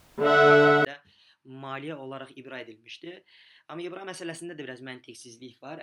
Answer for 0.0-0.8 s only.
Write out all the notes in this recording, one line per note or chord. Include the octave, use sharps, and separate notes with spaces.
D3 A4 E5 F#5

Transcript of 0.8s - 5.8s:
də maliyyə olaraq ibra edilmişdi. Amma ibra məsələsində də biraz məntiqsizlik var.